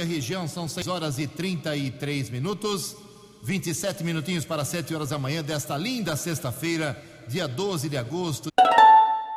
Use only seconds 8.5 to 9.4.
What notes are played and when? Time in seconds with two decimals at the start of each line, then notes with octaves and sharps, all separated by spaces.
8.58 F#5
8.65 E5
8.71 A#5
8.78 A5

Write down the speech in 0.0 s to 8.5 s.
região. São 6 horas e 33 minutos. 27 minutinhos para 7 horas da manhã desta linda sexta-feira, dia 12 de agosto